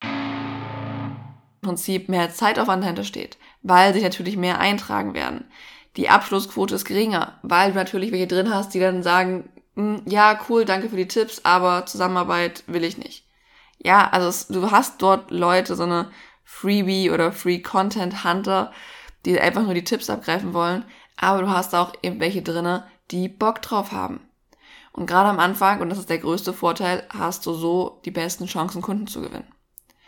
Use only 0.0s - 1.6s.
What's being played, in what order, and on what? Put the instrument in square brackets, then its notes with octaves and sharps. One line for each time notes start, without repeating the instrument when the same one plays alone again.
[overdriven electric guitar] A2 C#3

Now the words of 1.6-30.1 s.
Prinzip mehr Zeitaufwand dahinter steht, weil sich natürlich mehr eintragen werden. Die Abschlussquote ist geringer, weil du natürlich welche drin hast, die dann sagen, hm, ja, cool, danke für die Tipps, aber Zusammenarbeit will ich nicht. Ja, also es, du hast dort Leute, so eine Freebie oder Free Content Hunter, die einfach nur die Tipps abgreifen wollen, aber du hast auch eben welche drinne, die Bock drauf haben. Und gerade am Anfang, und das ist der größte Vorteil, hast du so die besten Chancen, Kunden zu gewinnen.